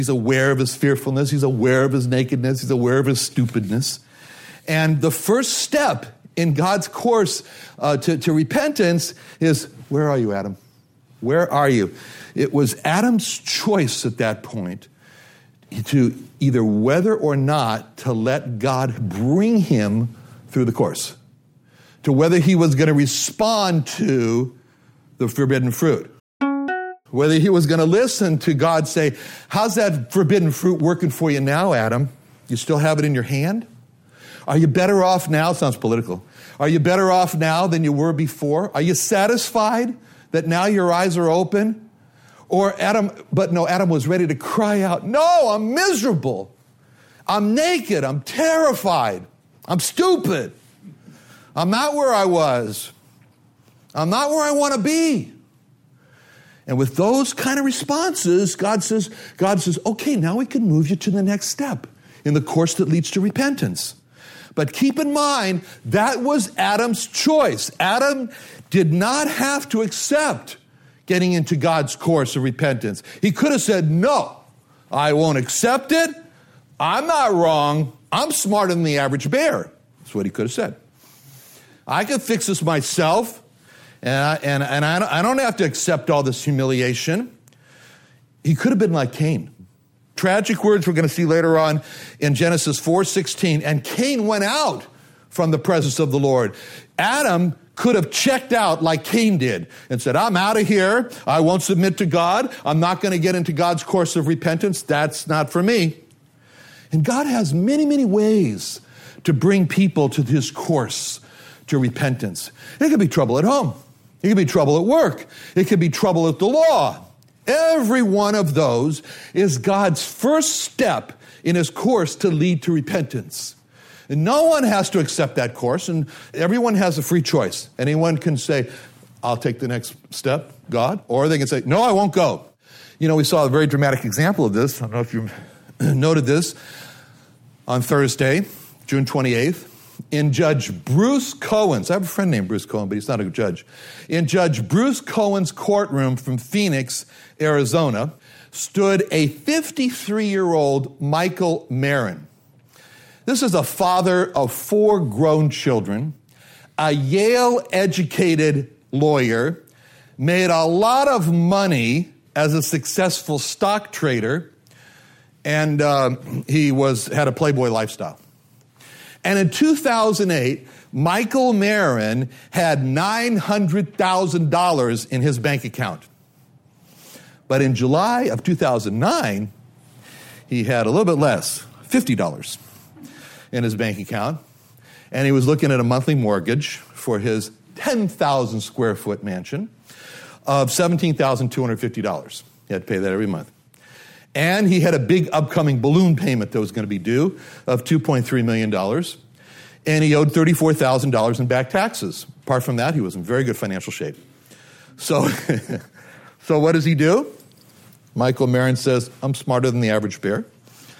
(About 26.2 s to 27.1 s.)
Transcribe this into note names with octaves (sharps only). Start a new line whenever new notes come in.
C#4
F#4